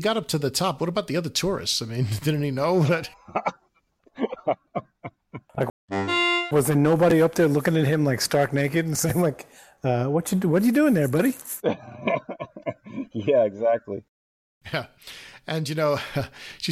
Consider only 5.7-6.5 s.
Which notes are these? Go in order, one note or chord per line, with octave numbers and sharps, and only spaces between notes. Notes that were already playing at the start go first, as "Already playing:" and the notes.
G2
F4